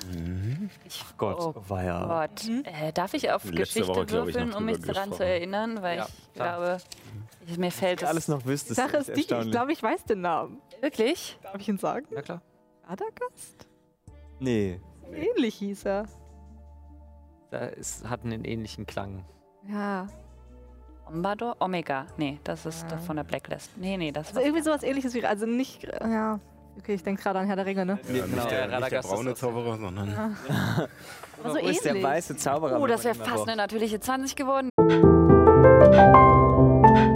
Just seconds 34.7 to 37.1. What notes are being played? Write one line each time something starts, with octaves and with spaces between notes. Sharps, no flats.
E3 A4
E2 G4
E2 G4
A4
C3
C5
G3 D5
G5
C2
C6
C2
C3
A3 A5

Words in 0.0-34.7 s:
Mhm. Ich, Gott, Oh war ja. Gott. Äh, darf ich auf Letzte Geschichte Woche, würfeln, um mich daran zu erinnern? Weil Ja, ich klar. glaube, ich, mir fällt es alles noch ist Sache ist die, ich glaube, ich weiß den Namen. wirklich. Darf ich ihn sagen? Ja klar. Radagast? Nee. Ähnlich hieß er. Da ist, hat einen ähnlichen Klang. Ja. Ombador? Omega. Nee, das ist das von der Blacklist. Nee, nee, das Also irgendwie sowas ähnliches wie. Also nicht. Ja. Okay, ich denke gerade an Herr der Ringe, ne? Ja, genau. nicht, der, Ja, nicht der braune. Zauberer, sondern Aber so Wo ist der weiße Zauberer? Oh, das wäre fast eine natürliche 20 geworden.